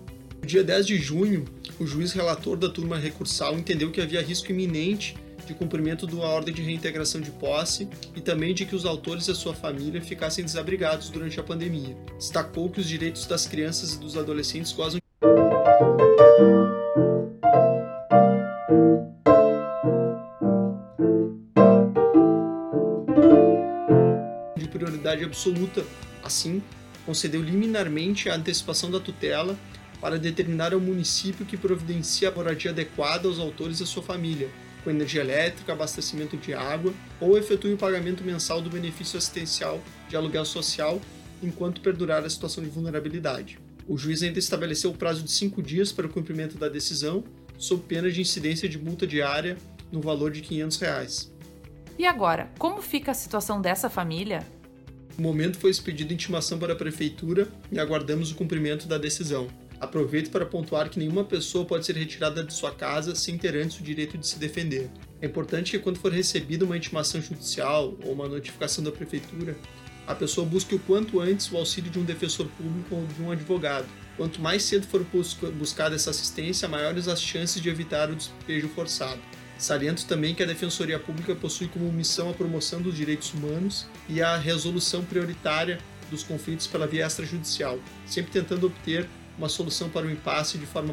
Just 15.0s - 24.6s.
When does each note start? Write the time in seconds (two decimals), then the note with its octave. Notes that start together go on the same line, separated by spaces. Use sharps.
15.22 A2 E3 A3 A#4 D5
15.37 C5 E5
15.51 C5 E5
15.65 D5 F5
15.80 C3 F3 A#3 G4 A#4
15.99 A4 C5
16.18 A#4 D5
16.38 A2 G3 A#3
16.95 C3 F3 A3
17.43 F5
17.53 C3 F3 A#3 C5 E5
18.10 C3 G3 A#3 D5 F5
18.68 A2 E3 A#3
19.26 D3 A3 C5 E5
19.83 C3 F3 A#3
20.41 A#2 G3 A#3
20.98 A2 F3 A3
21.56 A#2 G3 A#3 C5 E5
21.95 G4 A#4
22.14 A2 E3 A3 E4 G4
22.72 D3 F3 A3
23.08 C4
23.16 D4
23.22 E4
23.30 A2 F3 A3 D4 F4
23.88 C3 F3 A3